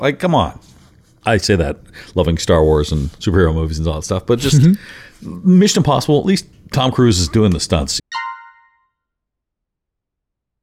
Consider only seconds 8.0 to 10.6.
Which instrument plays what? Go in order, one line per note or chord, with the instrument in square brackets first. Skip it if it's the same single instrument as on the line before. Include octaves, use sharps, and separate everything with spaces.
[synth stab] A#5 C6 F6 F#6 A#6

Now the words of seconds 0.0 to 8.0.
Like, come on. I say that loving Star Wars and superhero movies and all that stuff, but just mm-hmm. Mission Impossible. At least Tom Cruise is doing the stunts.